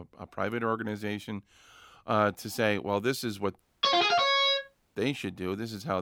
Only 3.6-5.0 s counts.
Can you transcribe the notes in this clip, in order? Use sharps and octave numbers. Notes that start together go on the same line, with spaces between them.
C#5
F4
G#4
F5
C#5